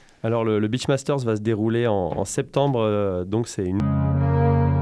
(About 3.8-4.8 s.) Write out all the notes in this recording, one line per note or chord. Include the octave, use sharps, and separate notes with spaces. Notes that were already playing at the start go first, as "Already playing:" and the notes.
Already playing: F2 C#3 G#3
A#3